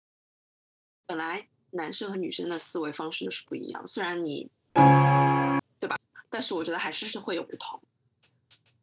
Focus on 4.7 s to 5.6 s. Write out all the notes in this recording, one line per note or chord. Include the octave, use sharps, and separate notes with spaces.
C#2 C#3 F3 G#5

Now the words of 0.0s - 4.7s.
本来男生和女生的思维方式就是不一样，虽然你